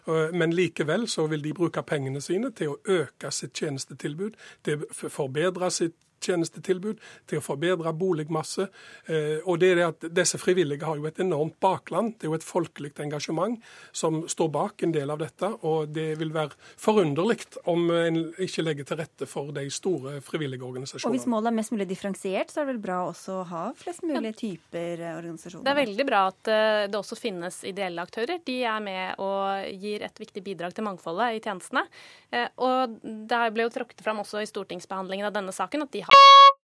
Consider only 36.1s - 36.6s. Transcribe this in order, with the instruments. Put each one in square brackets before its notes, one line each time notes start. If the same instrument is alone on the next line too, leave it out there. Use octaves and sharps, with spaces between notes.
[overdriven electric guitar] C#5